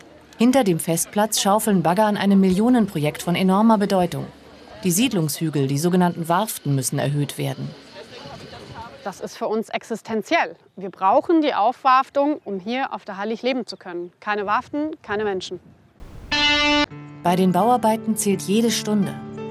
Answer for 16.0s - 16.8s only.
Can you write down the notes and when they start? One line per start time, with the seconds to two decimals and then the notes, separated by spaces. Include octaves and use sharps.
16.32 D4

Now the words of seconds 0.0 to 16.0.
Hinter dem Festplatz schaufeln Bagger an einem Millionenprojekt von enormer Bedeutung. Die Siedlungshügel, die sogenannten Warften, müssen erhöht werden. Das ist für uns existenziell. Wir brauchen die Aufwarftung, um hier auf der Hallig leben zu können. Keine Warften, keine Menschen.